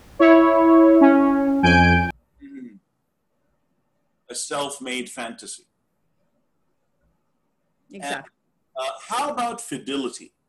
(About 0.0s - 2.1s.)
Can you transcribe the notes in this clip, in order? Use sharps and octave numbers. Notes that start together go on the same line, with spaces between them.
E4 C#5
C#4
F2 G#5 G6 D7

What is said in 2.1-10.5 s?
mm-hmm. a self-made fantasy Exactly. And, uh, how about fidelity?